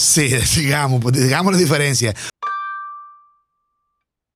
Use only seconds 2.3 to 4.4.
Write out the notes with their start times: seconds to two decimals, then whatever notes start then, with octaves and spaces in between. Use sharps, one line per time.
2.42 D6 G6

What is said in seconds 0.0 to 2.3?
sí, digamos, pues, digamos la diferencia,